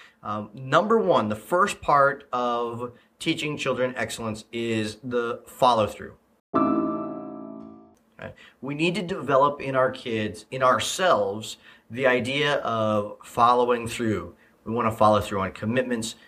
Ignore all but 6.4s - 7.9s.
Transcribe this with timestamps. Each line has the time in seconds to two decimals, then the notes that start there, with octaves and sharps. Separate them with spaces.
6.53 A1 C3 D#4 E4 D6 E6